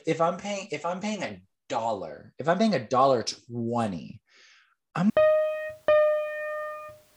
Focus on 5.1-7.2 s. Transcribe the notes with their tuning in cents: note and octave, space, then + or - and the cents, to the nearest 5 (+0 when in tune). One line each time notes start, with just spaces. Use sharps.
D#5 -10
D#5 -45